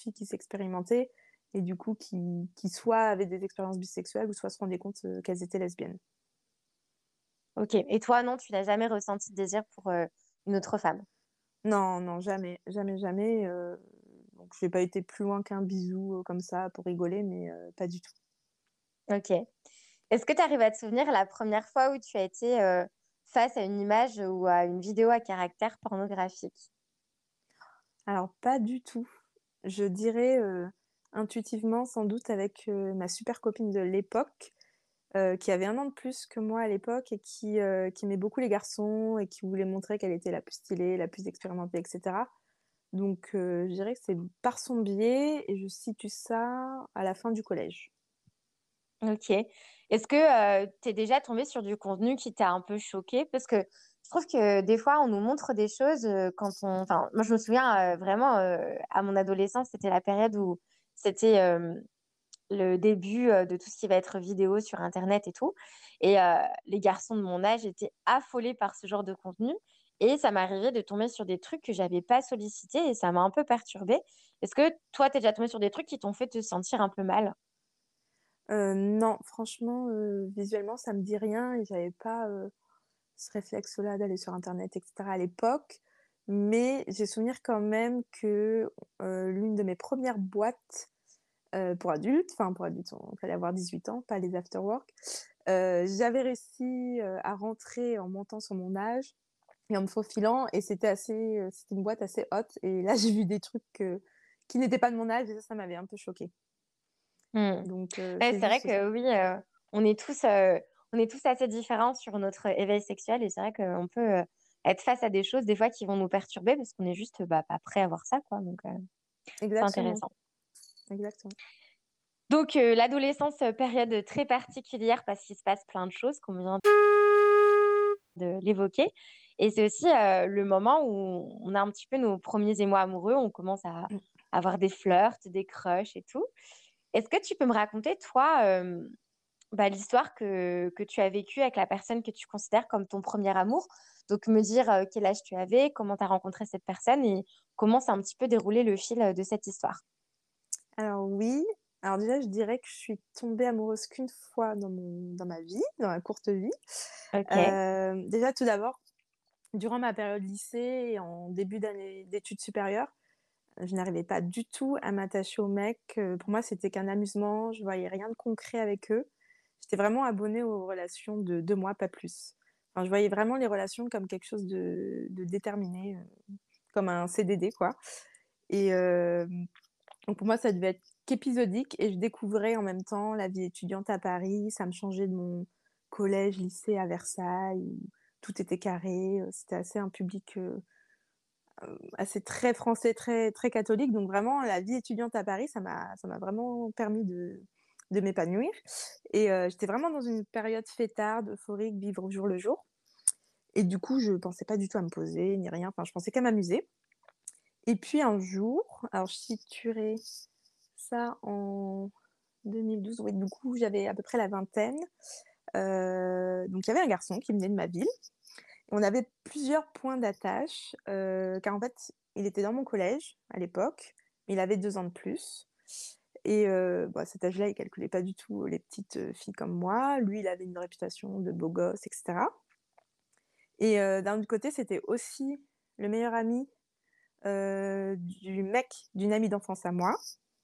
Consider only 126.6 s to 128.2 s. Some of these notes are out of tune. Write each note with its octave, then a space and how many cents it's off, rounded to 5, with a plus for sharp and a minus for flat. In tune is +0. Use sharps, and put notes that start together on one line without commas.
G#4 -10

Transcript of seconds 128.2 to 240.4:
de l'évoquer. Et c'est aussi le moment où on a un petit peu nos premiers émois amoureux, on commence à mm. avoir des flirts, des crushs et tout. Est-ce que tu peux me raconter, toi, euh, bah, l'histoire que, que, tu as vécue avec la personne que tu considères comme ton premier amour? Donc, me dire euh, quel âge tu avais, comment tu as rencontré cette personne et comment ça a un petit peu déroulé le fil euh, de cette histoire. Alors, oui. Alors, déjà, je dirais que je suis tombée amoureuse qu'une fois dans, mon, dans ma vie, dans ma courte vie. déjà, tout d'abord, durant ma période lycée et en début d'année d'études supérieures, je n'arrivais pas du tout à m'attacher aux mecs. Euh, pour moi, c'était qu'un amusement. Je voyais rien de concret avec eux. J'étais vraiment abonnée aux relations de deux mois, pas plus. Enfin, je voyais vraiment les relations comme quelque chose de, déterminé, euh, comme un CDD, quoi. Et euh, donc pour moi, ça devait être qu'épisodique. Et je découvrais en même temps la vie étudiante à Paris. Ça me changeait de mon collège, lycée à Versailles, où tout était carré. C'était assez un public euh, assez très français, très, très catholique. Donc vraiment, la vie étudiante à Paris, ça m'a, vraiment permis de, de m'épanouir. Et euh, j'étais vraiment dans une période fêtarde, euphorique, vivre au jour le jour. Et du coup, je pensais pas du tout à me poser, ni rien. Enfin, je pensais qu'à m'amuser. Et puis un jour, alors je situerai ça en 2012. Oui, du coup, j'avais à peu près la vingtaine. Euh, donc il y avait un garçon qui venait de ma ville on avait plusieurs points d'attache, euh, car en fait, il était dans mon collège à l'époque, il avait deux ans de plus. Et euh, à cet âge-là, il calculait pas du tout les petites filles comme moi. Lui, il avait une réputation de beau gosse, etc. Et d'un côté, c'était aussi le meilleur ami du mec d'une amie d'enfance à moi.